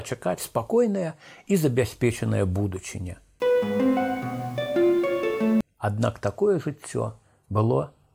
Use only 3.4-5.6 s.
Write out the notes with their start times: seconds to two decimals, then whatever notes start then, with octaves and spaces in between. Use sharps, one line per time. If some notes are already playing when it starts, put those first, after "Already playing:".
3.42 B4
3.62 G#2
3.80 C4
3.97 F#5
4.22 B2
4.58 D5
4.76 F4
5.04 C#5
5.23 A4
5.40 A3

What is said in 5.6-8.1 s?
Аднак такое жыццё было